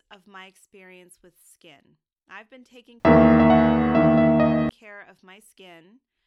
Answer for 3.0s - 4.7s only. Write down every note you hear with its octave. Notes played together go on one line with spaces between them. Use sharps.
E2 D#3 A#3 E5
E5
F#5
E2 D#3 A#3 E5
E5
D#5